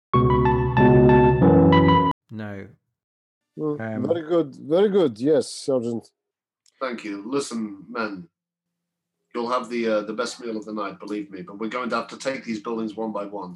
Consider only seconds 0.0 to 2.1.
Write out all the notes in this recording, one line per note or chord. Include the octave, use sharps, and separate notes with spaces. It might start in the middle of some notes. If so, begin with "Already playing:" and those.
C#2 B2 C#6
B5
A5
C#2 B2 A5
A5
F#2 E3
B5
B5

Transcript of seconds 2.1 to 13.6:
no. Hmm, Um, very good, very good. Yes, Sergeant. Thank you. Listen, men, you'll have the uh, the best meal of the night, believe me. But we're going to have to take these buildings one by one.